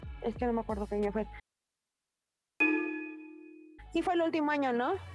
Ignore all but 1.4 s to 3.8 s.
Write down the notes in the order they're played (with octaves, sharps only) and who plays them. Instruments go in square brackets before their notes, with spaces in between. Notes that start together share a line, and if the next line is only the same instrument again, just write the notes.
[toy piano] D#4 F4 A4 [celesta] D#7